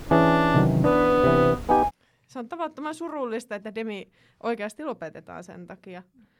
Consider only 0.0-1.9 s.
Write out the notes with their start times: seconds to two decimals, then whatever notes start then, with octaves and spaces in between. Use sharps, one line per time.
0.11 E3 C#4 D4 G#4
0.54 C3 D#3 F#3
0.84 B3 D4 B4
1.24 C3 E3
1.69 B3 D#4 G4 G#5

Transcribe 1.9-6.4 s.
se on tavattoman surullista, että Demi oikeasti lopetetaan sen takia.